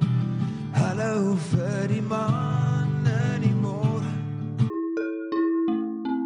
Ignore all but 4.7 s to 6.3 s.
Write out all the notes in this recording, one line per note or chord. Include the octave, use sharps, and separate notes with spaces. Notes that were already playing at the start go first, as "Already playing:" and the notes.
Already playing: E4
A4
E4
A3
C4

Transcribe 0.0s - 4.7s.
Hallo vir die man